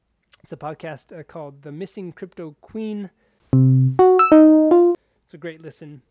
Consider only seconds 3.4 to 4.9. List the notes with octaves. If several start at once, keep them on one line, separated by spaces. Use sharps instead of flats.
C3
F#4
E6
D#4
F4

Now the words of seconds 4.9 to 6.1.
It's a great listen.